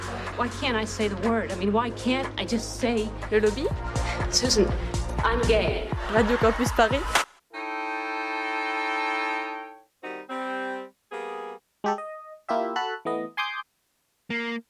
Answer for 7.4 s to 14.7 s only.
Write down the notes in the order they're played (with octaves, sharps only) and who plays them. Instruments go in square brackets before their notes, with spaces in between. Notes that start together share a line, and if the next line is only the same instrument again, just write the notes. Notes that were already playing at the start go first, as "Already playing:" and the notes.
[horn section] D#4 E4 A4 C#5 G5 A5
[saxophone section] D#3 G3 C4 D#4 F#4
G3 C4
G3 A#3 B3 G#4
[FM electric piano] G#3 G4 A4
D#5
A#3 E4 F4 G4 E5
F#4 A4 A5 B5 F#6
E3 A3 B3 D#5
G#5 C6 D6 D#6 G6
[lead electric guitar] A#3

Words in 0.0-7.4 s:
Why can't I say the word? I mean, why can't I just say Le lobby? Susan, I'm gay. Radio Campus Paris